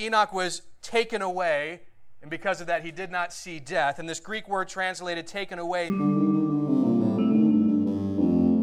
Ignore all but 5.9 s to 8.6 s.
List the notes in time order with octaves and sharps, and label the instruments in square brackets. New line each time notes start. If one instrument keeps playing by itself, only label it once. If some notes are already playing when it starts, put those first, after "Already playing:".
Already playing: [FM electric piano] G3
[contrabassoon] D3
D#3
D#3
D3
C3
A#2
A2
[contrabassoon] C3 [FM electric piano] A3
[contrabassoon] D3
D#3
G2
G2
G2
F2